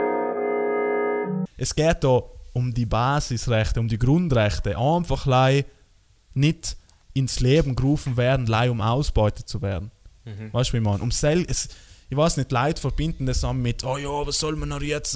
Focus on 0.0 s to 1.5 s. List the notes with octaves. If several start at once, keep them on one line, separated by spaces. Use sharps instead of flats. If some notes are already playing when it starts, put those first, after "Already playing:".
Already playing: F#2 F3 B3 D#4 G#4
F#2 F3 B3 D#4 G#4
D#3 F#3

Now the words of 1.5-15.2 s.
Es geht da um die Basisrechte, um die Grundrechte. Einfach lei nicht ins Leben gerufen werden, lei um ausbeutet zu werden. Mhm. Weißt du, wie man? Um sel es, ich weiß nicht, Leute verbinden das an mit, oh ja, was soll man noch jetzt